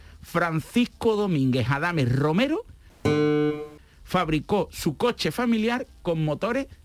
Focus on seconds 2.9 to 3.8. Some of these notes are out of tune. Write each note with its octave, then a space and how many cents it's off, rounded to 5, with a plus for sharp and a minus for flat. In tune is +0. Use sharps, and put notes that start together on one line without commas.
D3 +35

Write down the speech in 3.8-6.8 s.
fabricó su coche familiar con motores